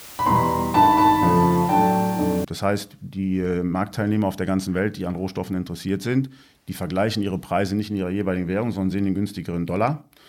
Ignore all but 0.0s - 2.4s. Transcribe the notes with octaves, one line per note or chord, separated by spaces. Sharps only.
B5
E2 B2 G3 A#5 C6
G#1 G2 D#3 A5 B5
A5 B5
F2 C#3 F3 A3 C#4
A2 F#3 A3 D4 G5 A5
F2 D3 F#3 A3 D4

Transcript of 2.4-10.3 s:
Das heißt, die äh, Marktteilnehmer auf der ganzen Welt, die an Rohstoffen interessiert sind, die vergleichen ihre Preise nicht in ihrer jeweiligen Währung, sondern sehen den günstigeren Dollar.